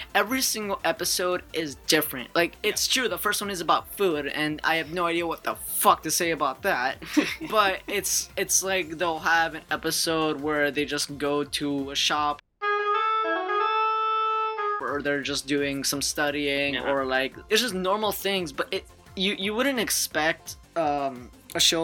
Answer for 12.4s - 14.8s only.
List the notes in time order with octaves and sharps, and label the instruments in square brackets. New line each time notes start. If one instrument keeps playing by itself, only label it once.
[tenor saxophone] G#4
G#4
A4
E4
F#4
G#4
A4
G#4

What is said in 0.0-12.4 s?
every single episode is different. Like, it's true, the first one is about food, and I have no idea what the fuck to say about that. but it's it's like they'll have an episode where they just go to a shop